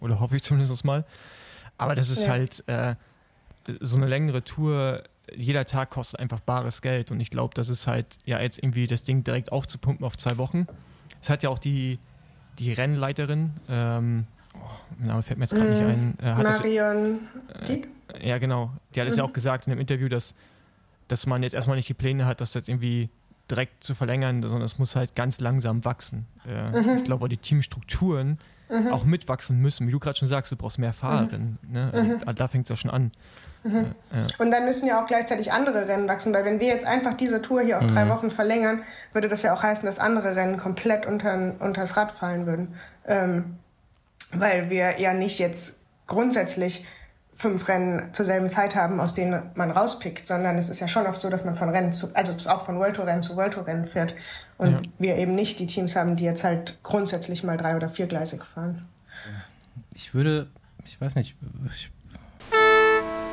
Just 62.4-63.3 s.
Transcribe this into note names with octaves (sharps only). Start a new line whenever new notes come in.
A3 E4 A4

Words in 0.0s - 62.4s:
Oder hoffe ich zumindest mal. Aber das ist ja. halt äh, so eine längere Tour. Jeder Tag kostet einfach bares Geld. Und ich glaube, das ist halt, ja, jetzt irgendwie das Ding direkt aufzupumpen auf zwei Wochen. Es hat ja auch die, die Rennleiterin, ähm, oh, mein Name fällt mir jetzt gerade mhm. nicht ein. Äh, Marion das, äh, Ja, genau. Die hat es mhm. ja auch gesagt in dem Interview, dass dass man jetzt erstmal nicht die Pläne hat, das jetzt irgendwie direkt zu verlängern, sondern es muss halt ganz langsam wachsen. Äh, mhm. Ich glaube, die Teamstrukturen mhm. auch mitwachsen müssen. Wie du gerade schon sagst, du brauchst mehr Fahrerinnen. Mhm. Ne? Also mhm. da fängt es ja schon an. Mhm. Ja. Und dann müssen ja auch gleichzeitig andere Rennen wachsen, weil wenn wir jetzt einfach diese Tour hier auf drei mhm. Wochen verlängern, würde das ja auch heißen, dass andere Rennen komplett unter, unter das Rad fallen würden. Ähm, weil wir ja nicht jetzt grundsätzlich fünf Rennen zur selben Zeit haben, aus denen man rauspickt, sondern es ist ja schon oft so, dass man von Rennen zu, also auch von World Tour Rennen zu World Tour Rennen fährt und ja. wir eben nicht die Teams haben, die jetzt halt grundsätzlich mal drei- oder viergleisig fahren. Ich würde, ich weiß nicht, ich,